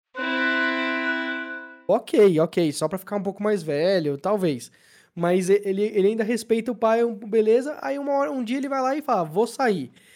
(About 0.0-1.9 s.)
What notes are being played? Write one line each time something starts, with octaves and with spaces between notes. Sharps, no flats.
C4 E4 F#6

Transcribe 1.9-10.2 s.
Ok, ok, só pra ficar um pouco mais velho, talvez. Mas ele, ele ainda respeita o pai, beleza? Aí uma hora, um dia ele vai lá e fala, vou sair,